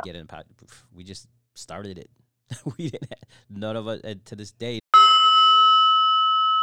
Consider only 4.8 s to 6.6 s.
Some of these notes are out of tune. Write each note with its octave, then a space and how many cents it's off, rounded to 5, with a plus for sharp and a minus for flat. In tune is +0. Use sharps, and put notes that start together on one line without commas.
E6 -35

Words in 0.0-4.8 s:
get in? pod- We just started it. we didn't. None of us uh, to this day.